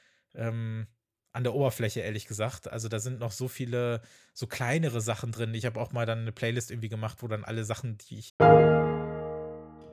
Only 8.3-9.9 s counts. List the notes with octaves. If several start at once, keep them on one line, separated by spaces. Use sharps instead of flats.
D#2 A#3 G#4 F5 F6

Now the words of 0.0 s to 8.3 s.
ähm, an der Oberfläche, ehrlich gesagt. Also da sind noch so viele, so kleinere Sachen drin. Ich habe auch mal dann eine Playlist irgendwie gemacht, wo dann alle Sachen, die ich